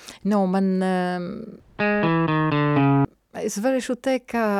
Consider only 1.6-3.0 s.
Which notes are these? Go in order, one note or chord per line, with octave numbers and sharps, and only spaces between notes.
G#3
E3
D#3
D3
C#3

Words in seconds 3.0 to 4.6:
Es varēšu teikt, ka